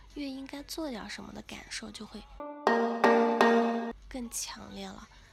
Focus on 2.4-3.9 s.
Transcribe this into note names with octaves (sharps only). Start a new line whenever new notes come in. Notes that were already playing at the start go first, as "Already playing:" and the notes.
Already playing: D4
A#3
A#3 D4
A#3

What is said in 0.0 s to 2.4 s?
越应该做点什么的感受就会